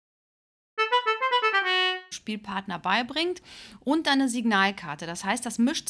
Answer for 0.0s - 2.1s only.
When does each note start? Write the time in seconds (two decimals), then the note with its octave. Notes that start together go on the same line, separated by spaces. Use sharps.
0.78 A4
0.92 B4
1.07 A4
1.21 C5
1.31 B4
1.43 A4
1.53 G4
1.64 F#4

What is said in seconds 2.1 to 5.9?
Spielpartner beibringt. Und dann eine Signalkarte. Das heißt, das mischt